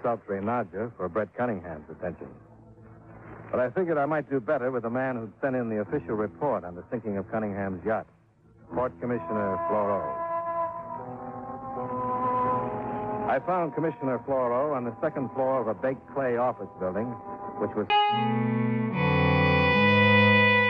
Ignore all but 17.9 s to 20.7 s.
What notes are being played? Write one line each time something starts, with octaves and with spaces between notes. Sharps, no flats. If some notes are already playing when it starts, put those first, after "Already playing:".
Already playing: G#4
B2 A3
F2 D3 F#3 B4
G#2 G#3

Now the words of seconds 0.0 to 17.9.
sultry Nadja for Brett Cunningham's attention. But I figured I might do better with the man who'd sent in the official report on the sinking of Cunningham's yacht, Port Commissioner Floro. I found Commissioner Floro on the second floor of a baked clay office building, which was